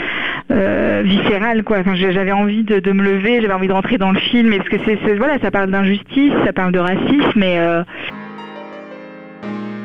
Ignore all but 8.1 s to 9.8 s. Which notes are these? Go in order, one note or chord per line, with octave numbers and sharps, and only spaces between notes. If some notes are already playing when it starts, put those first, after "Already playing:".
Already playing: F2 D#3 G#3 C4
A#5
D5
D5
C5
A#2 G#3 D#4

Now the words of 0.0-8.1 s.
euh, viscéral, quoi. Enfin, j'avais envie de, de me lever, j'avais envie de rentrer dans le film, parce que c'est, voilà, ça parle d'injustice, ça parle de racisme, et,